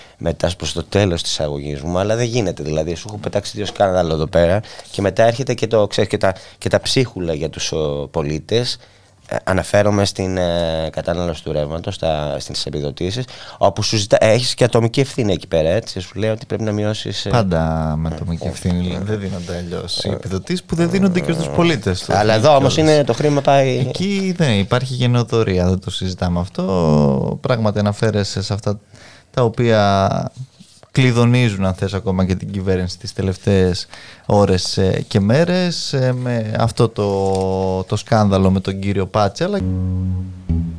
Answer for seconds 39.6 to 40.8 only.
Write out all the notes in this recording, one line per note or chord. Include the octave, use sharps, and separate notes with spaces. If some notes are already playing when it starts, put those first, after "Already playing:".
Already playing: F#2
E2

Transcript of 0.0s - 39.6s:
μετά προς το τέλος της αγωγής μου, αλλά δεν γίνεται. Δηλαδή, σου έχω πετάξει δύο σκάνδαλα εδώ πέρα και μετά έρχεται και, το, ξέρεις, και, τα, και τα ψίχουλα για τους πολίτες ε, αναφέρομαι στην ε, κατανάλωση του ρεύματος, στις επιδοτήσεις, όπου σου ζητά, έχεις και ατομική ευθύνη εκεί πέρα. Έτσι, σου λέει ότι πρέπει να μειώσεις. Ε, Πάντα με ατομική ευθύνη. δεν δίνονται αλλιώς οι επιδοτήσεις που δεν δίνονται και στους πολίτες. Αλλά εδώ όμως είναι το χρήμα πάει. Εκεί δεν υπάρχει γενοτορία, δεν το συζητάμε αυτό. Πράγματι αναφέρεσαι σε αυτά τα οποία κλειδονίζουν αν θες ακόμα και την κυβέρνηση τις τελευταίες ώρες ε, και μέρες ε, με αυτό το, το σκάνδαλο με τον κύριο Πάτσε αλλά